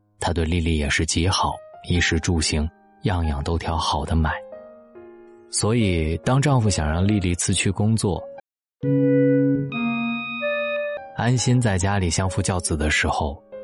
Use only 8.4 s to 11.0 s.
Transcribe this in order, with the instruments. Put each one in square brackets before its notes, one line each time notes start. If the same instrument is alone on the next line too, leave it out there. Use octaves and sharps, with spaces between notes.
[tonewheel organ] C#3 [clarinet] B4
[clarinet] A#3 [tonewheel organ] D#6
[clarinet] D5